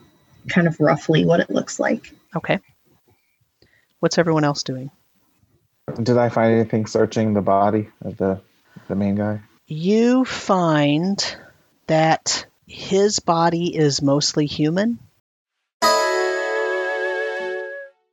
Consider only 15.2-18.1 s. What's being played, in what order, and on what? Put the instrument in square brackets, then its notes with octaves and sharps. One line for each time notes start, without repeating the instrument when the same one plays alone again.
[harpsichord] E4 D#5 [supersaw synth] F#4 A4 [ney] C#5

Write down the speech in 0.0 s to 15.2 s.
kind of roughly what it looks like. Okay. What's everyone else doing? Did I find anything searching the body of the the main guy? You find that his body is mostly human.